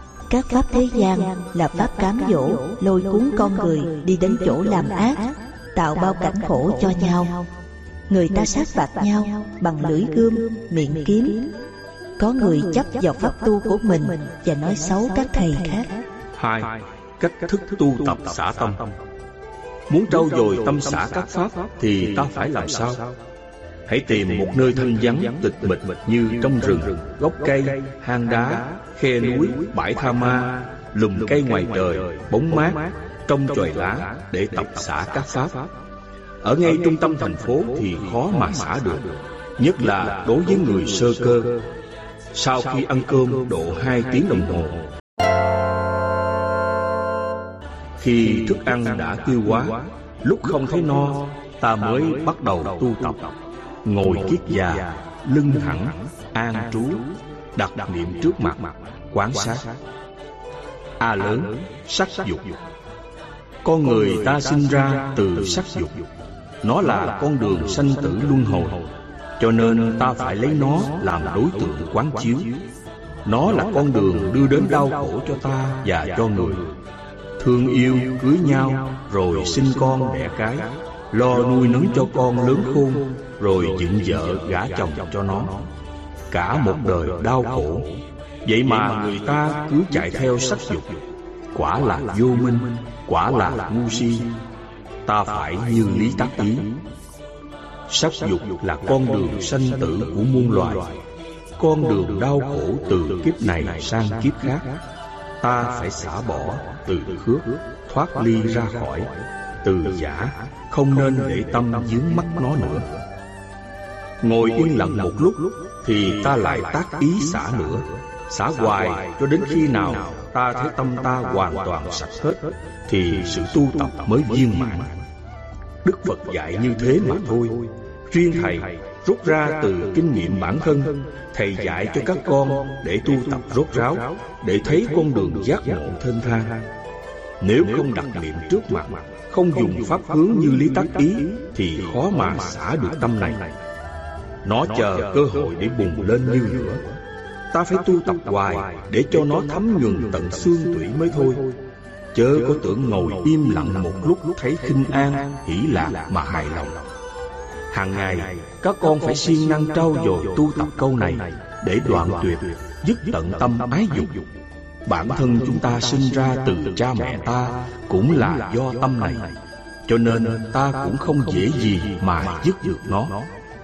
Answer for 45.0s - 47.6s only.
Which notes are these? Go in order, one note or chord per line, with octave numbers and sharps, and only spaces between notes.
F#2 A3 C5 E5 F5 F6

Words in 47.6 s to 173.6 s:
khi thức ăn đã tiêu hóa, lúc không thấy no, ta mới bắt đầu tu tập. Ngồi kiết già, lưng thẳng, an trú, đặt niệm trước mặt, quán sát. A lớn, sắc dục. con người ta sinh ra từ sắc dục Nó là con đường sanh tử luân hồi. Cho nên ta phải lấy nó làm đối tượng quán chiếu. Nó là con đường đưa đến đau khổ cho ta và cho người. Thương yêu, cưới nhau, rồi sinh con đẻ cái. Lo nuôi nấng cho con lớn khôn Rồi dựng vợ gả chồng cho nó. Cả một đời đau khổ. Vậy mà người ta cứ chạy theo sắc dục. Quả là vô minh quả là ngu si ta phải như lý tác ý. Sắc dục là con đường sanh tử của muôn loài. Con đường đau khổ từ kiếp này sang kiếp khác. Ta phải xả bỏ từ khước, thoát ly ra khỏi. Từ giả, không nên để tâm dướng mắt nó nữa. Ngồi yên lặng một lúc thì ta lại tác ý xả nữa xả hoài cho đến khi nào ta thấy tâm ta hoàn toàn sạch hết, thì sự tu tập mới viên mãn. Đức phật dạy như thế mà thôi. Riêng thầy rút ra từ kinh nghiệm bản thân, thầy dạy cho các con để tu tập rốt ráo, để thấy con đường giác ngộ thênh thang. Nếu không đặt niệm trước mặt, không dùng pháp hướng như lý tắc ý, thì khó mà xả được tâm này. Nó chờ cơ hội để bùng lên như lửa. Ta phải tu tập hoài Để cho nó thấm nhuần tận xương tủy mới thôi. Chớ có tưởng ngồi im lặng một lúc Thấy khinh an, hỷ lạc mà hài lòng. Hàng ngày Các con phải siêng năng trau dồi tu tập câu này Để đoạn tuyệt Dứt tận tâm ái dục. Bản thân chúng ta sinh ra từ cha mẹ ta Cũng là do tâm này Cho nên ta cũng không dễ gì mà dứt được nó.